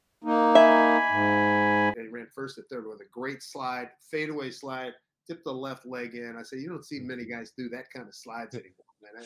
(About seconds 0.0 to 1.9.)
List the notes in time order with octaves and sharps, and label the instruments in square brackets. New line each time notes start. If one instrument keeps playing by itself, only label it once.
[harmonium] A#3 D#4
[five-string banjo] E5 [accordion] G#5 B5
[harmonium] G#2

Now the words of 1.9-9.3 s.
And he ran first at third with a great slide, fadeaway slide, tipped the left leg in. I said, you don't see many guys do that kind of slides anymore, man.